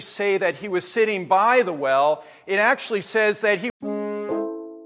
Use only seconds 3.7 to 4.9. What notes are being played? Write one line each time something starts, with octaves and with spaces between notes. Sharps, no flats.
G#3 C#4
E4 A4 C5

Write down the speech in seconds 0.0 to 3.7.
say that he was sitting by the well. It actually says that he